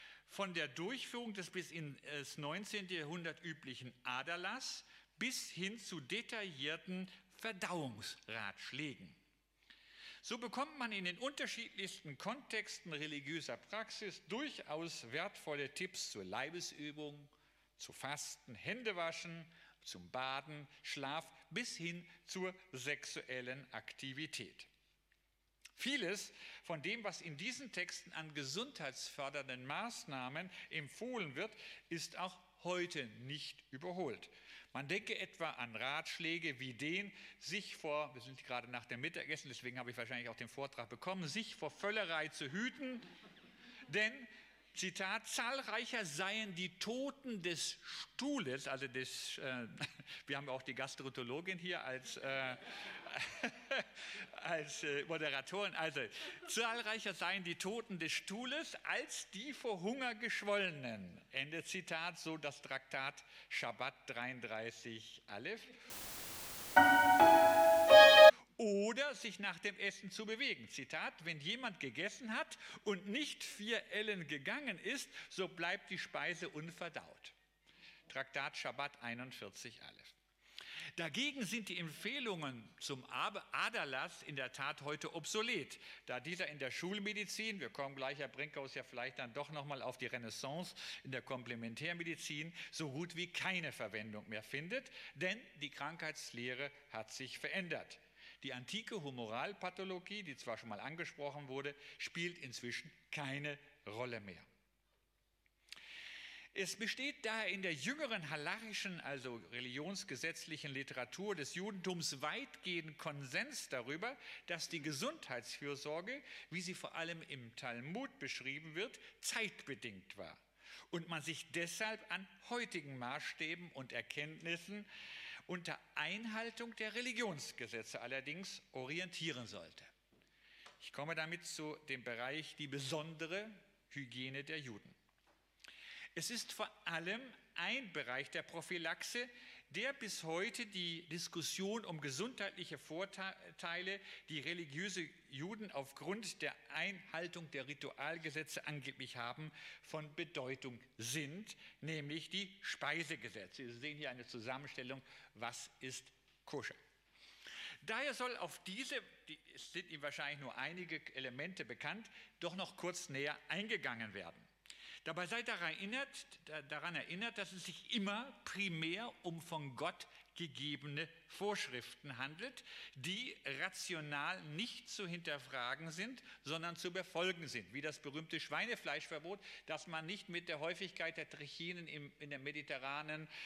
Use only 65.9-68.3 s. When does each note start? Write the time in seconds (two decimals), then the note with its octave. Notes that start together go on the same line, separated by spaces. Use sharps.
66.76 F#5 A#5 F#6
67.20 E4 G#5
67.90 C#5 D#5 G#5